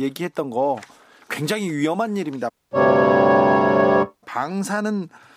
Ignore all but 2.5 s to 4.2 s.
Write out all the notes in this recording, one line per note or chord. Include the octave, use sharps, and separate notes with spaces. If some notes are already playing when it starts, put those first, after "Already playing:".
D2 G2 C3 G3 C#5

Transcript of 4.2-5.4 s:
방사는